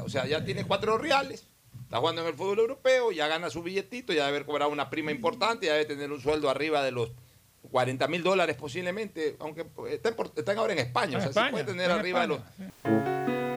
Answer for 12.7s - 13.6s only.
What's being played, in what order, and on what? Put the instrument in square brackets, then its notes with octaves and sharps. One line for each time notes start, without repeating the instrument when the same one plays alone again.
[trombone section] A2 [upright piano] C#3
[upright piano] F#4
B3